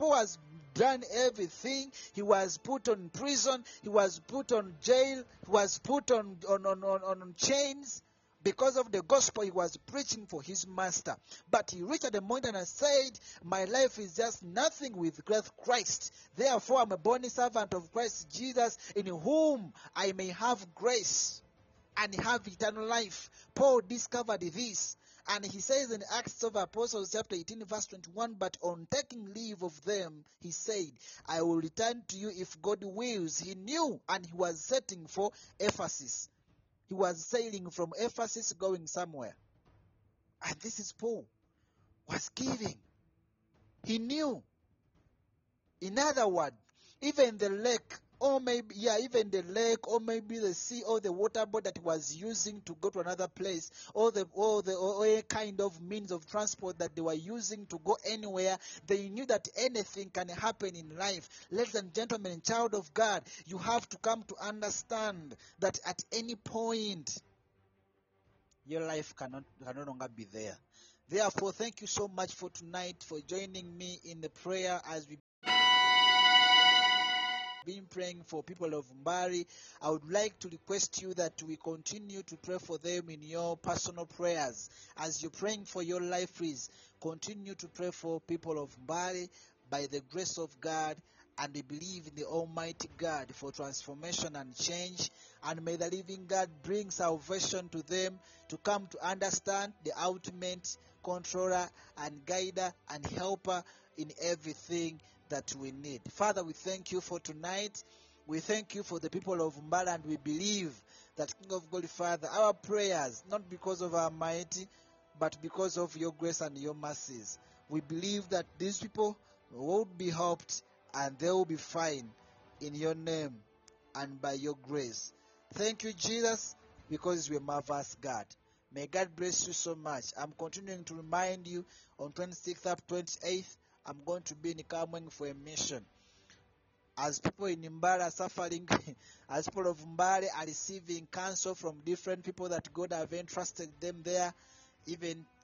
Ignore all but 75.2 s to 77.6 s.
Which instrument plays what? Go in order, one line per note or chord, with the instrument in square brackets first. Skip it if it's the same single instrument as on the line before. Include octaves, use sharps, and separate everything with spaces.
[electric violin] F#5 B5